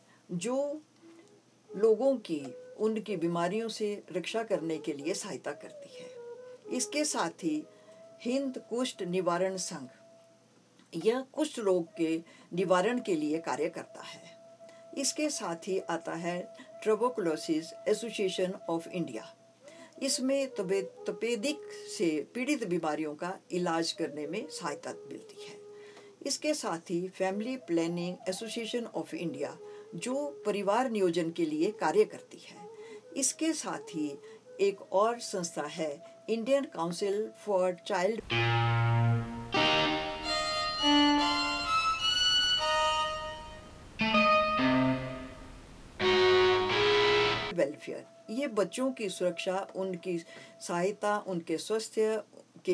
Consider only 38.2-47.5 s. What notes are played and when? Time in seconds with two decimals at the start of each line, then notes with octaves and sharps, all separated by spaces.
38.32 A#2
39.54 D#4 G4
40.24 D#5 F5
40.80 D4 F#6
41.20 F5 C6
41.66 E6
42.00 F#6
42.59 D#5 A#5
44.01 A3
44.14 D#5
44.59 C3
46.01 G#2 D#4 F#4
46.70 A#2 E4 G#4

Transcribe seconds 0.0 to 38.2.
जो लोगों की, उनकी बीमारियों से रक्षा करने के लिए सहायता करती है। इसके साथ ही हिंद कुष्ठ निवारण संघ, यह कुष्ठ रोग के निवारण के लिए कार्य करता है। इसके साथ ही आता है ट्रोबोक्लोसिस एसोसिएशन ऑफ़ इंडिया इसमें तपेदिक से पीड़ित बीमारियों का इलाज करने में सहायता मिलती है। इसके साथ ही family planning association of India जो परिवार नियोजन के लिए कार्य करती है। इसके साथ ही एक और संस्था है, Indian council for child